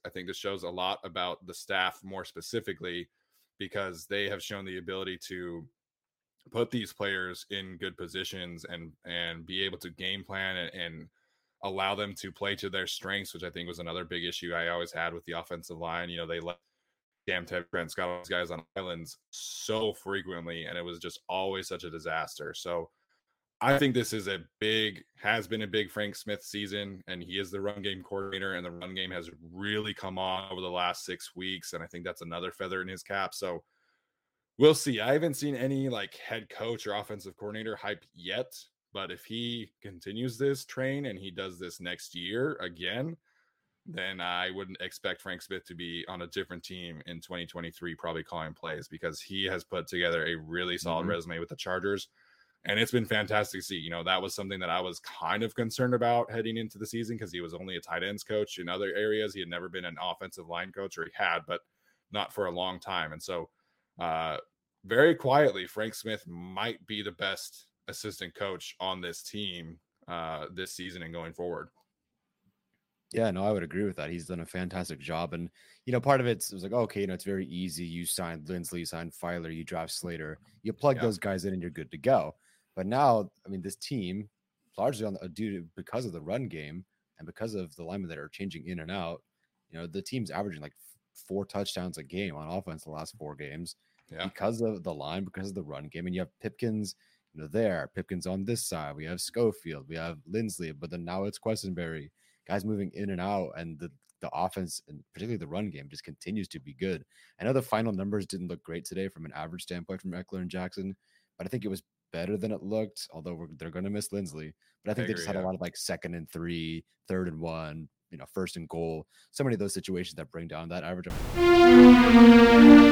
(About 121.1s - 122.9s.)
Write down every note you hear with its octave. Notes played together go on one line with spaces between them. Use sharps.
F4
B3
A#3
D4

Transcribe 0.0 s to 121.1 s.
I think this shows a lot about the staff more specifically because they have shown the ability to put these players in good positions and and be able to game plan and, and allow them to play to their strengths, which I think was another big issue I always had with the offensive line. You know, they let Cam Ted, Trent Scott, all these guys on islands so frequently, and it was just always such a disaster. So I think this is a big, has been a big Frank Smith season, and he is the run game coordinator, and the run game has really come on over the last six weeks, and I think that's another feather in his cap. So we'll see. I haven't seen any like head coach or offensive coordinator hype yet, but if he continues this train and he does this next year again, then I wouldn't expect Frank Smith to be on a different team in 2023, probably calling plays because he has put together a really solid Mhm. resume with the Chargers. And it's been fantastic to see. You know, that was something that I was kind of concerned about heading into the season because he was only a tight ends coach in other areas. He had never been an offensive line coach, or he had, but not for a long time. And so, uh, very quietly, Frank Smith might be the best assistant coach on this team uh, this season and going forward. Yeah, no, I would agree with that. He's done a fantastic job. And, you know, part of it's, it was like, okay, you know, it's very easy. You signed Linsley, you signed Filer, you draft Slater, you plug Yeah. those guys in and you're good to go. But now, I mean, this team, largely on the, due to because of the run game and because of the linemen that are changing in and out, you know, the team's averaging like four touchdowns a game on offense the last four games Yeah. because of the line, because of the run game. And you have Pipkins, you know, there, Pipkins on this side. We have Schofield, we have Linsley, but then now it's Quessenberry guys moving in and out, and the the offense and particularly the run game just continues to be good. I know the final numbers didn't look great today from an average standpoint from Ekeler and Jackson, but I think it was better than it looked. Although we're, they're going to miss Linsley, but I think they agree, just had yeah. a lot of like second and three, third and one, you know, first and goal, so many of those situations that bring down that average.